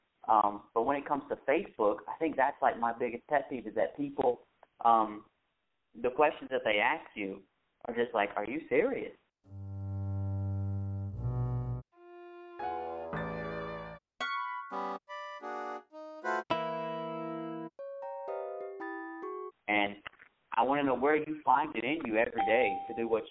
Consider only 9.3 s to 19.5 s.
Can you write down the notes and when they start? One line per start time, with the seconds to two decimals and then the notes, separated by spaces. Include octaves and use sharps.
9.48 G2
11.15 A#1 B2
11.98 F4
12.59 E2 F#5 G#5
13.13 A1 D5 A6
14.21 C#6 F6 F#6 B6
14.33 B5
14.71 G3 B3 C#4 B5
15.09 D5 B5
15.42 A#3 D4 F#4 G#4
15.93 D#4
16.24 A3 F4 F#4 B4 C5
16.51 E3 A#3 E4
17.79 C#5
18.02 C#5 G5 A#5
18.28 G4 B4 C5 D#5 F5 D#6
18.61 G4
18.80 E4 G5 B5 D#6 A6
19.22 F#4 G#4 C#6